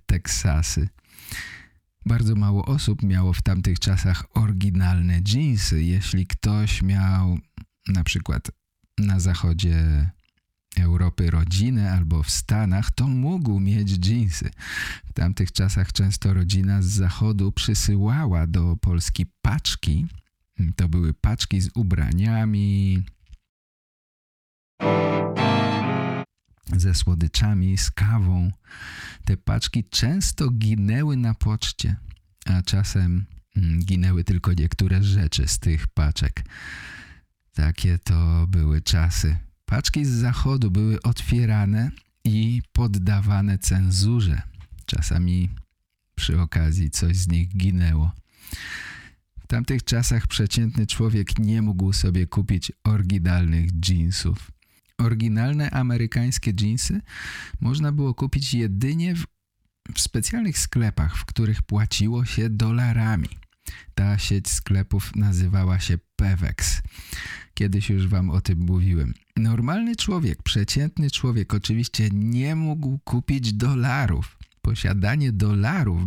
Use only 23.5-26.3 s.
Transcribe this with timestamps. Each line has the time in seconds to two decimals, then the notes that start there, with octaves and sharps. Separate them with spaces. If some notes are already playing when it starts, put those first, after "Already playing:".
24.80 G#2 D3 E3 G3 B3 D4
25.36 G#2 C3 D#3 A#3 E5 A5
25.81 C3 F3 G#3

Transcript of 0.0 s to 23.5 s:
Teksasy. Bardzo mało osób miało w tamtych czasach oryginalne jeansy. Jeśli ktoś miał na przykład na zachodzie Europy rodzinę albo w Stanach, to mógł mieć jeansy. W tamtych czasach często rodzina z zachodu przysyłała do Polski paczki. To były paczki z ubraniami,